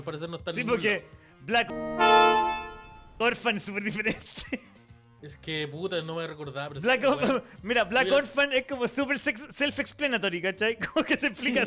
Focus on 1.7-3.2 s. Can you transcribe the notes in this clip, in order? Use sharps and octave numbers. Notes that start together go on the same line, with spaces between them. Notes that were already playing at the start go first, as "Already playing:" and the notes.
Already playing: D#3 A#3 D#4
F4 A4